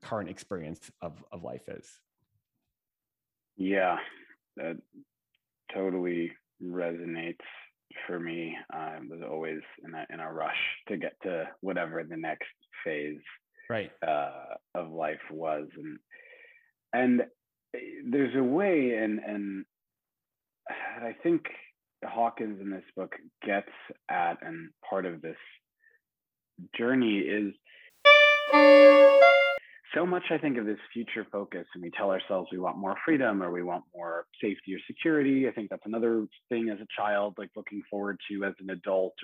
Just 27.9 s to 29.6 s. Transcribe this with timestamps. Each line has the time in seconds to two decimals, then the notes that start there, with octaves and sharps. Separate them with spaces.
28.05 D5
28.53 D4 C#5
29.22 F5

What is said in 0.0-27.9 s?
current experience of of life is yeah that totally resonates for me. I was always in a in a rush to get to whatever the next phase right. uh, of life was. And and there's a way and and I think Hawkins in this book gets at, and part of this journey is